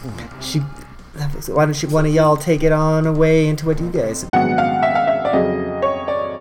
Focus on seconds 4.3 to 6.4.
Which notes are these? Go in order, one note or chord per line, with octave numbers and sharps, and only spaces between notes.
A#1 G#2 D#3 F#3 B3 F#5
F5
E5
F5
E5
D5
F2 C#3 F#3 D#5
C#5
D5